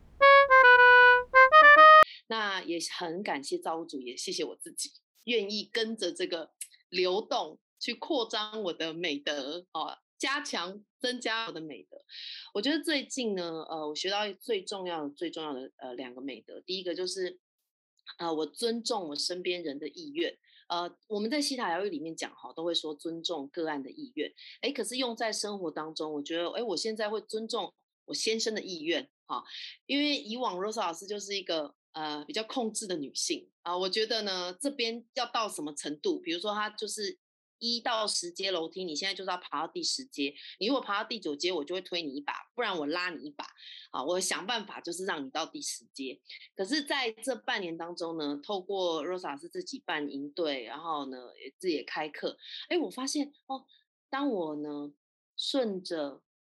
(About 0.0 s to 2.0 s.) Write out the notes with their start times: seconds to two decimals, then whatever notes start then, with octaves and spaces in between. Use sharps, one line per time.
0.22 C#5
0.50 C5
0.64 B4
0.77 B4
1.35 C5
1.53 D#5
1.63 D5
1.77 D#5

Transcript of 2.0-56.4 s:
那也很感谢造物主，也谢谢我自己，愿意跟着这个流动。去扩张我的美德哦，加强增加我的美德。我觉得最近呢，呃，我学到最重要的、最重要的呃两个美德。第一个就是，呃，我尊重我身边人的意愿。呃，我们在西塔疗愈里面讲哈，都会说尊重个案的意愿。哎，可是用在生活当中，我觉得，哎，我现在会尊重我先生的意愿哈，因为以往 Rose 老师就是一个呃比较控制的女性啊，我觉得呢这边要到什么程度，比如说她就是。一到十阶楼梯，你现在就是要爬到第十阶。你如果爬到第九阶，我就会推你一把，不然我拉你一把。啊，我想办法就是让你到第十阶。可是在这半年当中呢，透过 Rosa 是自己办营队，然后呢也自己也开课。哎，我发现哦，当我呢顺着